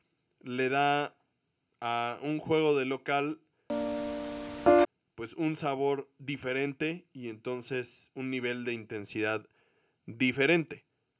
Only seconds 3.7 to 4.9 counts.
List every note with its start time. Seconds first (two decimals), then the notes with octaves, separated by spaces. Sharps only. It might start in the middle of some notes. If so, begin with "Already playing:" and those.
Already playing: A#3 D4
4.66 D4 F4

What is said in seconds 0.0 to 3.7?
le da a un juego de local